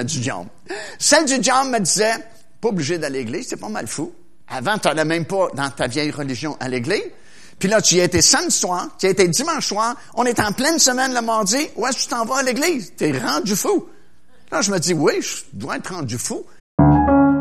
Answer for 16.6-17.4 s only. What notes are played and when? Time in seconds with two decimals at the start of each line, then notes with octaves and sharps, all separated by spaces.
16.79 D2
16.95 G#5
17.08 C#4